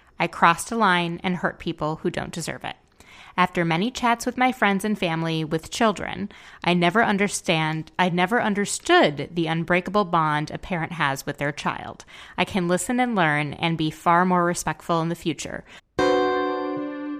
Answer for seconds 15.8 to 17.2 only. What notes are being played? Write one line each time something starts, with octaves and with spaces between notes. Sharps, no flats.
D4 F#4 B4 C5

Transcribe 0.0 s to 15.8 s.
I crossed a line and hurt people who don't deserve it. After many chats with my friends and family with children, I never understand I never understood the unbreakable bond a parent has with their child. I can listen and learn and be far more respectful in the future,